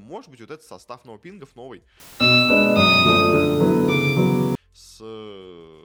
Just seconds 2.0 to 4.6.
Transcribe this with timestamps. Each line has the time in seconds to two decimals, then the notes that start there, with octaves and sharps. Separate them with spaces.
2.21 B2 E6
2.48 G#3 B3 D4
2.76 F#2 D#6
3.05 D3 F3 A3 D4
3.33 D3
3.60 F#3 B3 E4
3.88 C#3 D6
4.17 F#3 B3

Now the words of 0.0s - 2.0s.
Может быть, вот этот состав ноупингов новый